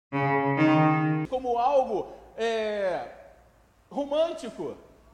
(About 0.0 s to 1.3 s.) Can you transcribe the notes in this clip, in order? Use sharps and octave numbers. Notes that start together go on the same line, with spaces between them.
C#3
D#3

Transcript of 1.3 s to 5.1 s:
como algo é, romântico.